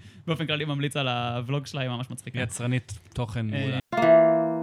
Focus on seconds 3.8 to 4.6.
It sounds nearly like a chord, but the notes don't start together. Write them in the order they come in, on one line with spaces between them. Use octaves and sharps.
F4 A#3 E3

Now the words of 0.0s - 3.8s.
באופן כללי ממליץ על הוולוג שלה, היא ממש מצחיקה. יצרנית תוכן מעולה.